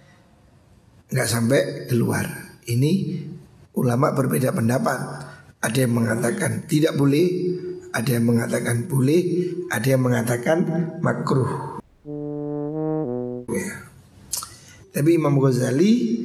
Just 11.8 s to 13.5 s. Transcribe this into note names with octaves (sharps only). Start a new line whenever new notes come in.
D3
D#3
B2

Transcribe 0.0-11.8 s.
Nggak sampai keluar. Ini ulama berbeda pendapat. Ada yang mengatakan tidak boleh, ada yang mengatakan boleh, ada yang mengatakan makruh.